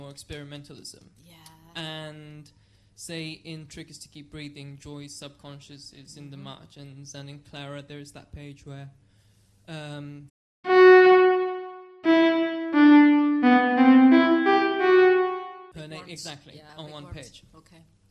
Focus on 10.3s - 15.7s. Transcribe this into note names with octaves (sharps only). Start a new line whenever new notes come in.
F#4
E4
D4
B3
C4
E4
G4
F#4